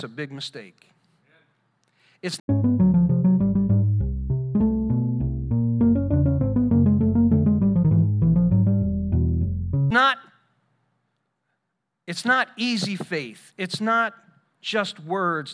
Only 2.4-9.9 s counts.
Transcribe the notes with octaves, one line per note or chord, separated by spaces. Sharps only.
G#2 C#4
B3
D2 F#3
F3
C3 F3
F#3
G#1 G3
G3
G#2 G3
C2
C3
G#3
C2 A3
B2
C2
A#2
F#1 A#3
C#4
E2 C#3 D4
C#4
G#1 C4
B3
F#2 C#3 A#3
G#3
F#1 A3
A#3
F2 D3 A3
G#3
G#1 G3
F3
D#3
G#2 E3
A#1 E3
F3
G#2 F#3
G3
E1
E2 B2
F1
C#3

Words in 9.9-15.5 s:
not, it's not easy faith. It's not just words